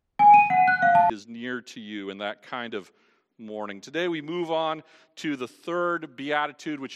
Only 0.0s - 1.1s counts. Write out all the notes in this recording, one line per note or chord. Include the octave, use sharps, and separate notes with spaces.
G#5
D#7
F#5
F#6
F5
A5